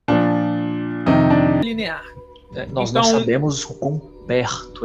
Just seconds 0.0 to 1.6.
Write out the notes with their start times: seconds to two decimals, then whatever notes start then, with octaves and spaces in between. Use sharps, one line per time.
0.08 A#2 F3 D4
1.06 F2 C3 D#3 D#4
1.30 D4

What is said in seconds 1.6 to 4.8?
linear. É, Nós Então- não sabemos o quão perto